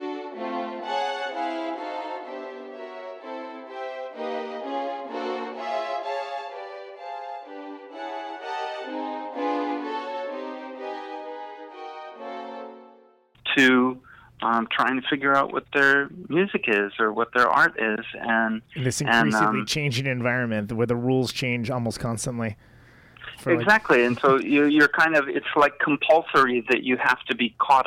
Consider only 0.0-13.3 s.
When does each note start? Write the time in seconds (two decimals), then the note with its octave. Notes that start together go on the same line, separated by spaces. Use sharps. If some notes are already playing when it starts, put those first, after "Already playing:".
Already playing: D4 F#4 A4
0.35 A3 C4 F4
0.83 G#4 C#5 F#5 A5
1.30 C4 E4 G#4 C5 F5
1.77 D#4 F#4 A4 C5 F5
2.24 B3 D4 G4 C5 E5
2.72 F#4 A#4 C#5 E5
3.19 C4 E4 A4 C5
3.66 G4 C5 E5 G5
4.14 A#3 D#4 G4 B4 D#5
4.61 C#4 F4 G#4
5.09 A#3 D4 F#4 A4 C5
5.55 F4 G#4 C#5 E5
6.02 G#4 C#5 F5 A5
6.50 G4 B4 D5
6.97 G#4 C5 F5 A5
7.45 D4 G4 B4
7.91 E4 G#4 C#5 F#5 A5
8.39 G4 A#4 D#5 F#5 A5
8.86 C4 D#4 G#4
9.33 B3 D4 F4 G#4 B4
9.80 F#4 A4 C#5
10.28 C4 D#4 G4 C5
10.75 D#4 G4 B4 D#5 G#5
11.23 D#4 G#4 B4
11.70 F#4 A#4 D#5 G5
12.17 A#3 C#4 F#4 A4 C5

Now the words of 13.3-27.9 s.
to um, trying to figure out what their music is or what their art is, and in this and, increasingly um, changing environment where the rules change almost constantly. For like- exactly. and so you, you're kind of it's like compulsory that you have to be caught